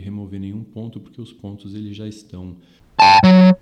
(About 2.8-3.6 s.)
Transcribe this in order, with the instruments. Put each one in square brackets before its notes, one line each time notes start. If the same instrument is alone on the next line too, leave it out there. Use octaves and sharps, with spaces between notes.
[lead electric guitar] G5 A5
F#3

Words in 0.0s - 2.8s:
remover nenhum ponto, porque os pontos eles já estão,